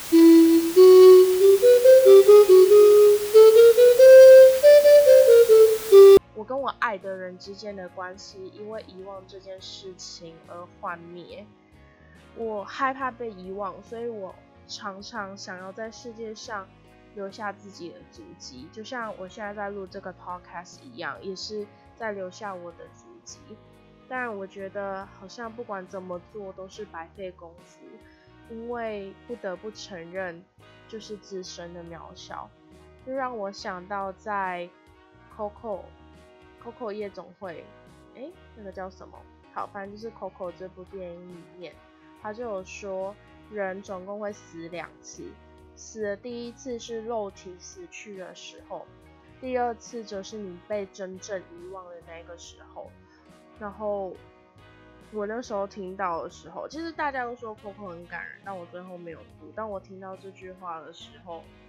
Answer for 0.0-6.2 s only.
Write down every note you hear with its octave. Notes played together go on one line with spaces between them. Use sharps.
E4
F#4
G4
B4
C5
G4
G#4
F#4
G#4
A4
A#4
B4
C5
D5
D5
C5
A#4
A4
G4